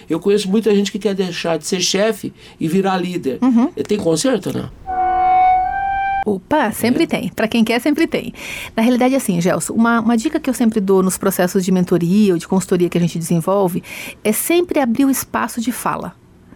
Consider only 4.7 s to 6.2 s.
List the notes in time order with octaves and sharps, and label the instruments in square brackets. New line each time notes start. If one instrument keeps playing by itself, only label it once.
[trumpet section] A#3 C#4 F4 F#5
G5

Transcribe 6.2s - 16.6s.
Opa, sempre é. tem. Para quem quer, sempre tem. Na realidade, assim, Gelson, uma, uma dica que eu sempre dou nos processos de mentoria ou de consultoria que a gente desenvolve é sempre abrir o espaço de fala.